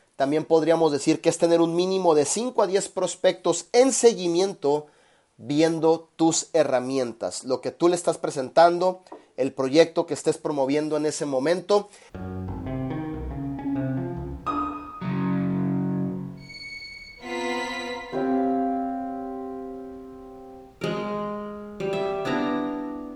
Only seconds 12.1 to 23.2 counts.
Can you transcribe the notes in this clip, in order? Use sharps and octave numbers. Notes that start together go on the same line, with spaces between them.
F#2
G#1
C3
D#3
B1
C#3
C#4
C3
F3
C#2
D#6
C#3 F#3
C#7
B3 C4 F4 A#5 B6
C4 G4 C#5 F5
G#3 A#4
G3
E5
B3 D4 E4 A#5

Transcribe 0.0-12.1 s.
También podríamos decir que es tener un mínimo de 5 a 10 prospectos en seguimiento viendo tus herramientas, lo que tú le estás presentando el proyecto que estés promoviendo en ese momento.